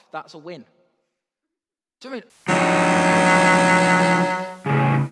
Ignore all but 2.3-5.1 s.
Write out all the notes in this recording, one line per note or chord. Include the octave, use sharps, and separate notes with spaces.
F3 F#3 D4 D#4
A2 C#3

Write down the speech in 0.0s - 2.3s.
That's a win. Do you know I mean?